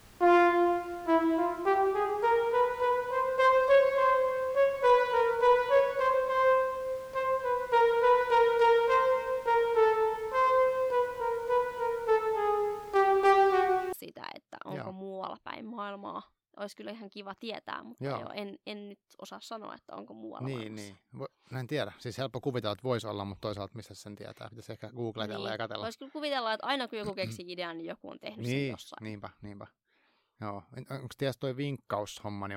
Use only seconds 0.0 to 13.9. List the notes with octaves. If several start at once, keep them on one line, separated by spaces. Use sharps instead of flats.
F4
E4
F4
G4
G#4
A#4
B4
B4
C5
C5
C#5
C5
C#5
B4
A#4
B4
C#5
C5
C5
C5
B4
A#4
B4
A#4
A#4
C5
A#4
A4
C5
B4
A#4
B4
A#4
A4
G#4
G4
G4
F#4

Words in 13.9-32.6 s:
sitä, että onko Joo. muualla päin maailmaa. Olisi kyllä ihan kiva tietää, mutta Joo. joo. en, en nyt osaa sanoa, että onko muualla Niin, maailmassa. niin. Mä en tiedä. Siis helppo kuvitella, että voisi olla, mutta toisaalta mistä sen tietää. Pitäisi ehkä googletella ja katsella. Voisi kyllä kuvitella, että aina kun joku keksii idean, niin joku on tehnyt sen Niin, jossain. niinpä, niinpä. Joo. Onko tietysti toi vinkkaushomma, niin